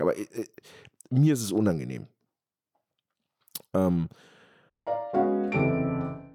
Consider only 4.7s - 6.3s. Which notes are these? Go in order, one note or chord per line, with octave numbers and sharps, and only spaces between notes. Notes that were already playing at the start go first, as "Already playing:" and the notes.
D5 F5 A#5
G#3 B3 C#4 F#4 F5 F#5
F#1 E2 C3 G4 A4 D7